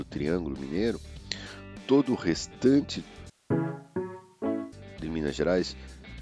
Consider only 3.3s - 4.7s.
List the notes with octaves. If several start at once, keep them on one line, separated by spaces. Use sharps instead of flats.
C#3 E3
F#3
A3 C#4 E4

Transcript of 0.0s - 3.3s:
Triângulo Mineiro, todo o restante